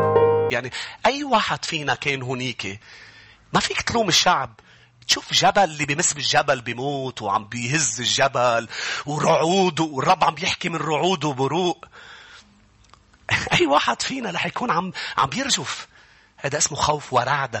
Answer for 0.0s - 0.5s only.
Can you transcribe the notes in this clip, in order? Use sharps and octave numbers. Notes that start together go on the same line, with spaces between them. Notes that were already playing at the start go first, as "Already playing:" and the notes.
Already playing: G#2 D#3 A#4 C5
A#4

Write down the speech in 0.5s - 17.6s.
يعني أي واحد فينا كان هنيك. ما فيك تلوم الشعب. تشوف جبل اللي بمس بالجبل بيموت وعم بيهز الجبل ورعود والرب عم بيحكي من رعود وبروق. أي واحد فينا رح يكون عم عم بيرجف. هذا اسمه خوف ورعدة.